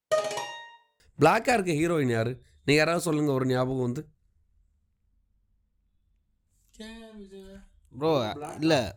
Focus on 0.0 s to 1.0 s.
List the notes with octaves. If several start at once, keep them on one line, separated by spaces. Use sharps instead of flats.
D#5
G#4
D#5
G#4
A#5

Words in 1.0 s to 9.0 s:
பிளாக்காக இருக்க ஹீரோயின் யார்? நீங்கள் யாராவது சொல்லுங்கள் ஒரு ஞாபகம் வந்து. ப்ரோ இல்லை